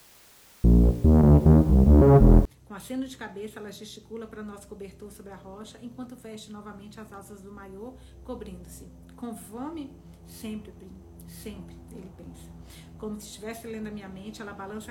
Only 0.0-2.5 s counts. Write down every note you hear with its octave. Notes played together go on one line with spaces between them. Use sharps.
A#1
D#2
D2
D#2
C2
D2
C#3
E1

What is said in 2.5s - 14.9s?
Com aceno de cabeça, ela gesticula para nosso cobertor sobre a rocha, enquanto veste novamente as alças do maiô, cobrindo-se. Com fome? Sempre. Sempre, ele pensa. Como se estivesse lendo a minha mente, ela balança